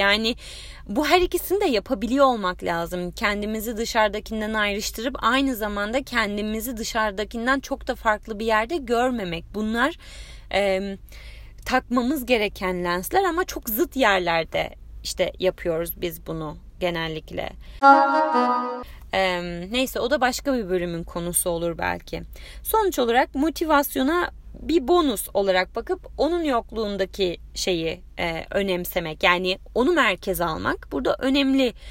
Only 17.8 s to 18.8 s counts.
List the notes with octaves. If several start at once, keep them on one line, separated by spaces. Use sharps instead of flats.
C#4
D#4
D#4
B3